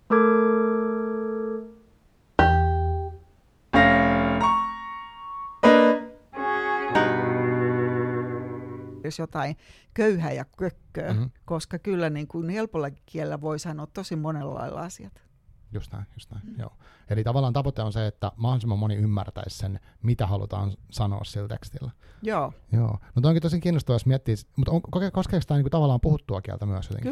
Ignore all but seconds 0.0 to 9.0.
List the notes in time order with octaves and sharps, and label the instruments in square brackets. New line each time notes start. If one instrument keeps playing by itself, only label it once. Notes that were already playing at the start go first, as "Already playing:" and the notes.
[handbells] A3 A4 A#4 D6 G#6
[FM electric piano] E2 [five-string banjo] G4
[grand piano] F1 C#4 F5 A#6
A#5 C#6
A#3 D4 B4 D#5
[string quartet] C#4 F#4 G#4
[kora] G2 D#4 F#5 [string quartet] B2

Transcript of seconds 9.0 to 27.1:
olisi jotain köyhää ja kökköä, Mhm. mm-hmm. koska kyllä niin kuin helpolla kielellä voi sanoa tosi monella lailla asiat. Just näin, just näin, mm. joo. Eli tavallaan tavoite on se, että mahdollisimman moni ymmärtäisi sen, mitä halutaan sanoa sillä tekstillä. Joo, Joo. No toi onkin tosi kiinnostavaa, jos miettii, mutta on, koskeeko tämä niinku tavallaan puhuttua kieltä myös jotenkin?